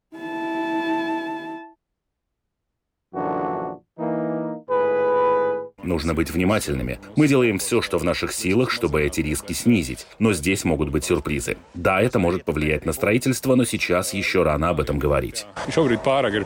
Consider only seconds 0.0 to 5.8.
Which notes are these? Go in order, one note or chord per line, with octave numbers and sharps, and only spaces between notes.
E4 A5
A#1 F#2 D3 E3 D4 F#4
E3 A#3 D#4
G#1 A2 G#4 B4